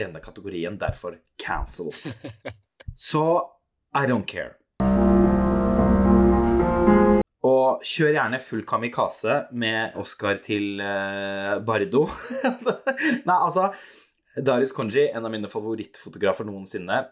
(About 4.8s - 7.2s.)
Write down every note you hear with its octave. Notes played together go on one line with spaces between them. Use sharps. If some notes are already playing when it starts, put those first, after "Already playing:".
Already playing: C2
A#2
F3
A#3
C2
A#2
A#2
F3
G#3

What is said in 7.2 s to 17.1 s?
Og kjør gjerne full kamikaze med Oscar til uh, Bardo. Nei, altså Darius Konji, en av mine favorittfotografer noensinne.